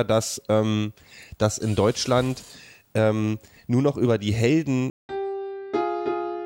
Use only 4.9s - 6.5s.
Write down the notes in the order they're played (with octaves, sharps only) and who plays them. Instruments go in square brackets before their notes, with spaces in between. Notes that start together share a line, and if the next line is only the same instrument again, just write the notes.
[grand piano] G4
F4 G#4
F4 G#4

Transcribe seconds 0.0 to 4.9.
dass, ähm, dass in Deutschland ähm, nur noch über die Helden